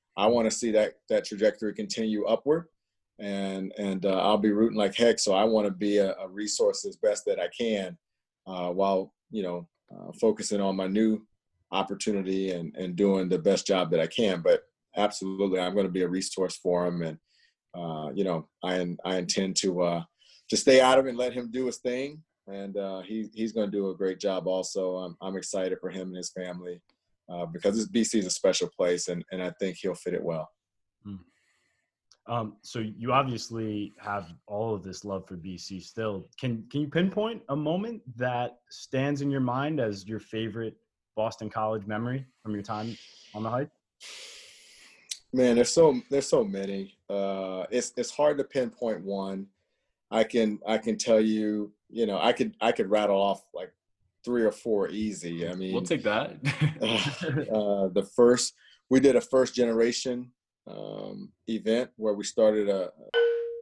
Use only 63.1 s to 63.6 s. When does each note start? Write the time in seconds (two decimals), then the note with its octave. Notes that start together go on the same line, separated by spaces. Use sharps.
63.14 A#4